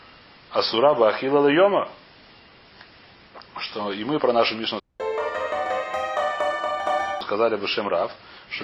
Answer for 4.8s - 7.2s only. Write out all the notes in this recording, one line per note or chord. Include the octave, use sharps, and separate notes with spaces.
A4 C5
A#4 D5
C5 D#5
D5 F#5
F#5
C5 D#5
D#5 G5
D5 F#5
D5 F#5
D5 F#5
G5
D5 F#5
G5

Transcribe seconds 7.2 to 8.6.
сказали бы Шем Рав, что